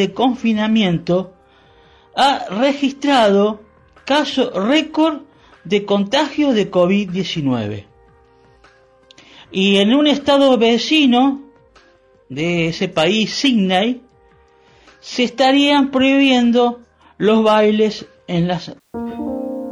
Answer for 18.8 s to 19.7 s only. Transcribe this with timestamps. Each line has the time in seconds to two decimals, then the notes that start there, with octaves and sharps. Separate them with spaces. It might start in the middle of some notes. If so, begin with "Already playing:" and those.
18.94 A#3
19.11 A#3
19.19 D4
19.27 C4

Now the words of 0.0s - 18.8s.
de confinamiento, ha registrado caso récord de contagio de COVID-19. Y en un estado vecino de ese país, Sydney, se estarían prohibiendo los bailes en las